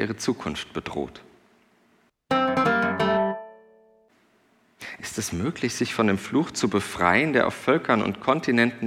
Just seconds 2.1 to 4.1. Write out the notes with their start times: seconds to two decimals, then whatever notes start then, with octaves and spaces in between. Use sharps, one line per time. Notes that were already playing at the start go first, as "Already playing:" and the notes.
2.31 F#2 C4
2.47 F#2
2.57 C4
2.65 G3 A#3
2.82 F#2
2.99 G3 A3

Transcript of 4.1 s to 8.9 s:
Ist es möglich, sich von dem Fluch zu befreien, der auf Völkern und Kontinenten